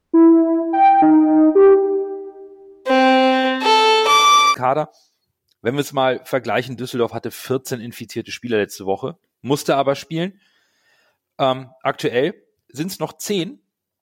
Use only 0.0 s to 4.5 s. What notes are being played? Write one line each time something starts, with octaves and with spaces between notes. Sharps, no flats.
E4
G5
D#4
G4
C4
A4
D6